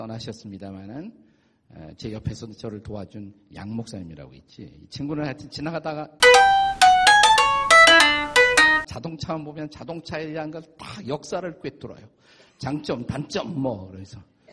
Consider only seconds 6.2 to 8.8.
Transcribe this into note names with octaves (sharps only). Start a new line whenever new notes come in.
B4
G5
F#5
G#5
A5
C#5
E5
E4
D4
B4
D#4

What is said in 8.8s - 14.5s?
자동차만 보면 자동차에 대한 걸다 역사를 꿰뚫어요. 장점, 단점 뭐 그래서